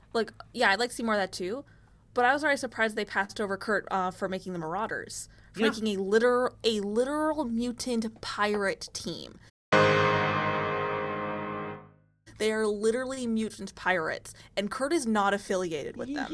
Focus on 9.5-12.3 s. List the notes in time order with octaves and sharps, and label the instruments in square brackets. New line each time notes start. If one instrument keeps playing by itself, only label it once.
[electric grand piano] G1 G#2 D#3 G#3 C5 F#6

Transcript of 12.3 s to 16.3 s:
They are literally mutant pirates, and Kurt is not affiliated with He- them.